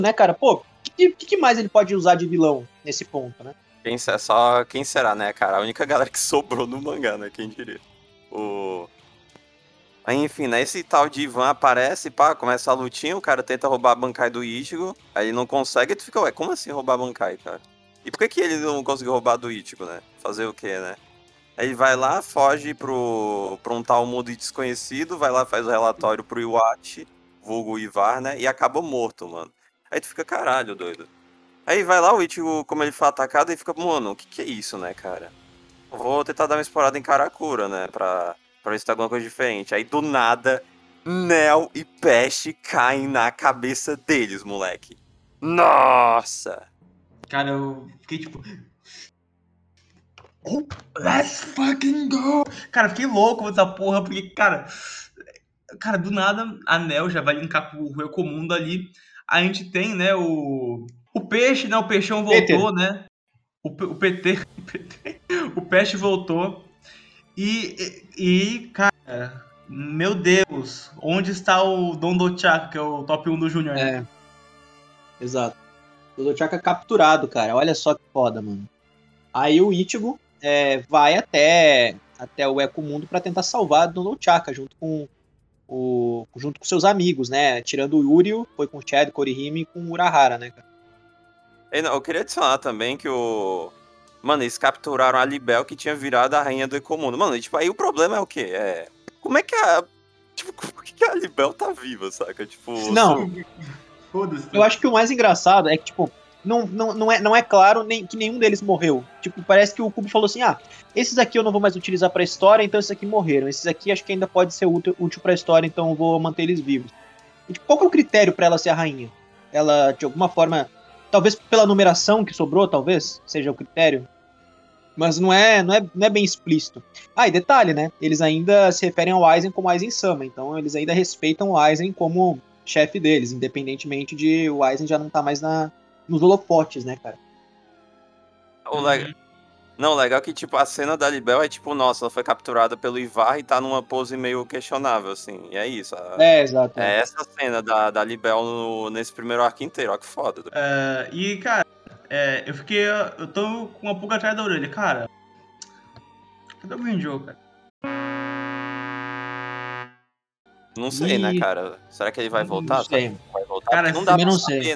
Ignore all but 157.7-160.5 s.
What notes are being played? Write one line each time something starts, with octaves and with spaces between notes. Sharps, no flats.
B2 C#4